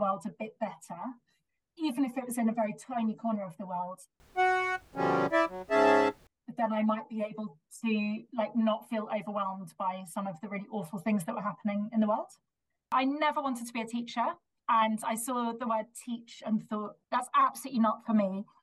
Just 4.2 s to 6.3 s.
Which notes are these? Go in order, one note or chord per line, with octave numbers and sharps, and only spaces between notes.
F#4 F#5
B2 D3 F3 G3 C#4
E4 D5 E5
F#3
G#2 C#4 G#4 E5 A5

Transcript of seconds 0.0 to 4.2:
world a bit better, even if it was in a very tiny corner of the world,